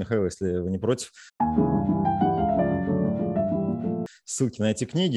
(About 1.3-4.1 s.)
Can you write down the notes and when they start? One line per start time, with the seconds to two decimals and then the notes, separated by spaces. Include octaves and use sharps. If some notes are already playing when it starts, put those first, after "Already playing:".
1.40 D#2 G#5
1.56 C#3 E3 G#3
1.73 G2
1.89 E3 G3
2.04 G2 G5
2.21 E3 G3 F#5
2.37 C#2 F5
2.49 E5
2.54 C#3 F3 D5
2.71 F#2
2.87 D3 F#3 A3
3.03 A2
3.19 F3 G#3
3.35 G2 E5
3.52 E3 G3
3.68 A#2
3.84 F3 A3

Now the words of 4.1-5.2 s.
ссылки на эти книги